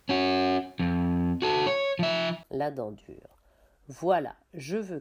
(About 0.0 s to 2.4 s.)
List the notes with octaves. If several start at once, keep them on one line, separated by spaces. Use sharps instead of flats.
C#4 F#4
F2
F#4 A4
C#5
F3 E5